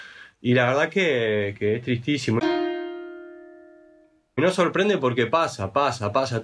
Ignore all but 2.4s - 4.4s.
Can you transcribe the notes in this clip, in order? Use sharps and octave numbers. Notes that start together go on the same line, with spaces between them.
D#4 F4